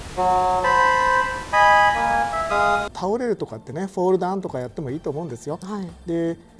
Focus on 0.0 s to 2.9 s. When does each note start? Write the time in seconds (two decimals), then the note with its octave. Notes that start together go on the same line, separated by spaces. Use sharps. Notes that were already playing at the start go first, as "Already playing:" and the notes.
0.17 F#3
0.64 C5 A5 B5
1.53 D#5 G#5 B5
1.95 A#3 G#5
2.32 E5
2.50 G#3 F5 D#6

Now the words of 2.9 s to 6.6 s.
倒れるとかってね fall down とかやってもいいと思うんですよ、はい、で